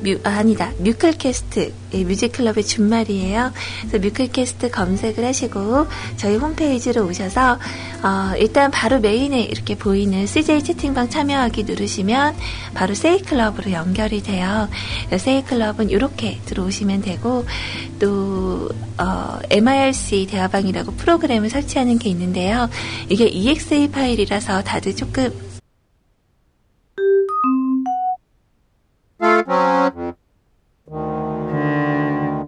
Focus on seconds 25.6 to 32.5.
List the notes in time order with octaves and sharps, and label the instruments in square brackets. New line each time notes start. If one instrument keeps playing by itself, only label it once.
[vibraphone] G4
D#6
C4
F#5
[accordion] A3 F4 A4 F5
F#3 C4 C#4
F2
D2 D#3
[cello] D3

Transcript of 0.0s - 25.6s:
뮤, 아니다 뮤클캐스트, 예, 뮤직클럽의 준말이에요. 그래서 뮤클캐스트 검색을 하시고 저희 홈페이지로 오셔서 어, 일단 바로 메인에 이렇게 보이는 CJ 채팅방 참여하기 누르시면 바로 세이클럽으로 연결이 돼요. 세이클럽은 이렇게 들어오시면 되고 또 어, MIRC 대화방이라고 프로그램을 설치하는 게 있는데요. 이게 EXA 파일이라서 다들 조금